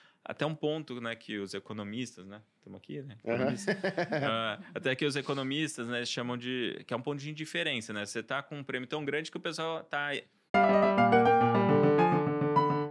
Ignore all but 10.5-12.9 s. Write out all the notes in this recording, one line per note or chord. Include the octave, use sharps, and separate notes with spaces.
G3 F5
E5
G3 D#5
G3 E5
A#2 F5
A#3 F#5
A#3 G5
A#2
G3
D3
D3
F3 G#5
D3
D3
D3
D3 B5
D3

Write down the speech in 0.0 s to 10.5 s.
até um ponto, né, que os economistas, né, estamos aqui, né, economistas, Ah, até que os economistas, né, chamam de, que é um ponto de indiferença, né, você tá com um prêmio tão grande que o pessoal tá,